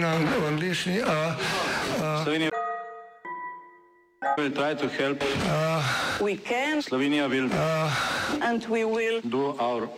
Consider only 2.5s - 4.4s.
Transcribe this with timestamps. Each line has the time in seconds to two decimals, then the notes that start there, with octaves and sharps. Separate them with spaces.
2.51 A4 F5 D#6
3.25 F4
4.22 C#4 C#5 D#5 F5 G#5 D#6